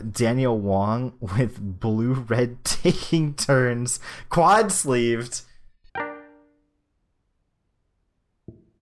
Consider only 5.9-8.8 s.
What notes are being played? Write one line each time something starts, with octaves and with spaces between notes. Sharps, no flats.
D4 A#4 G5